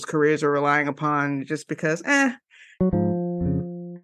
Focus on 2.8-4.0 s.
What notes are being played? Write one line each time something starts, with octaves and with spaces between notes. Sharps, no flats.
F#3
G#2 F3
F2 C#3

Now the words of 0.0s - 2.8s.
careers are relying upon just because, eh,